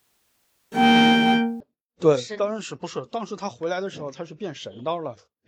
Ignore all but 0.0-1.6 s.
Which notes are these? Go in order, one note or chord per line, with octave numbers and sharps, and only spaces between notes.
A#3 G5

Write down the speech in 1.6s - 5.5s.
对，神当时不是，当时他回来的时候，他是变神道了，